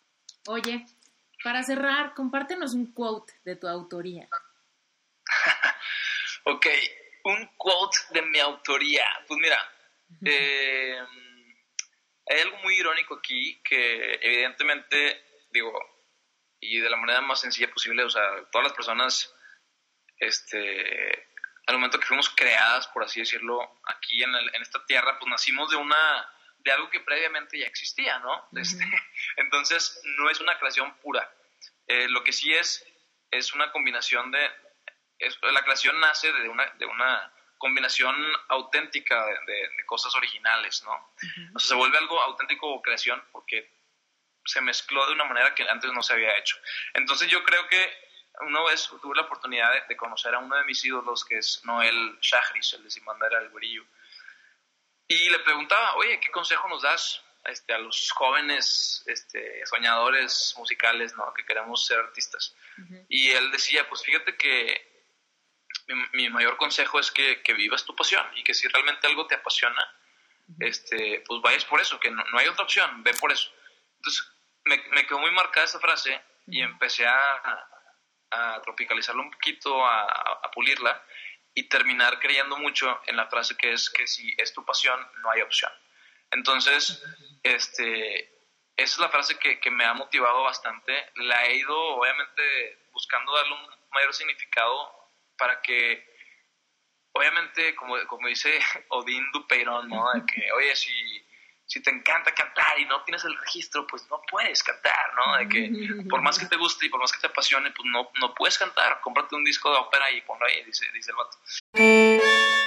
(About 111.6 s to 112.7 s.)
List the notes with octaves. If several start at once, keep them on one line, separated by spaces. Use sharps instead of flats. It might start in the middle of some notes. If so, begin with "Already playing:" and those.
A3 D7
C#5 A6